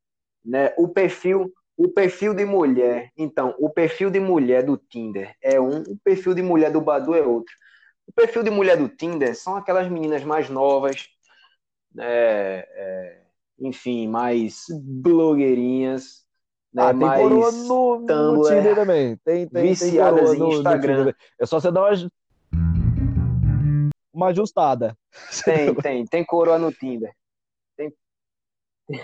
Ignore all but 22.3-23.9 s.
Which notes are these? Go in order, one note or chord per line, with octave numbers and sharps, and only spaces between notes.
E2
E1 A#1 E2 A2
F1 A#1 C4 C#4
D#2 B2 F3
B1 A2 D3
D3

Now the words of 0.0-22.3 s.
Né? O perfil, o perfil de mulher. Então, o perfil de mulher do Tinder é um, o perfil de mulher do Badu é outro. O perfil de mulher do Tinder são aquelas meninas mais novas, né? É, enfim, mais blogueirinhas. Né? Ah, tem coroa no, no Tinder também. Tem, tem, viciadas tem em Instagram. No é só você dar uma